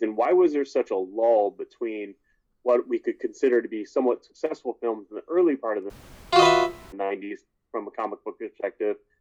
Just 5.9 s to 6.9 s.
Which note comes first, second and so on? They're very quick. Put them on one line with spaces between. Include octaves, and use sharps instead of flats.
F4 F#4 D#5 B4 E5